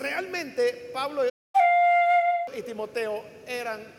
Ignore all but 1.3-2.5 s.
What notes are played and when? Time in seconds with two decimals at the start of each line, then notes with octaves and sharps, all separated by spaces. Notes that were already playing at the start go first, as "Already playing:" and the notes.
1.55 G5
1.60 F5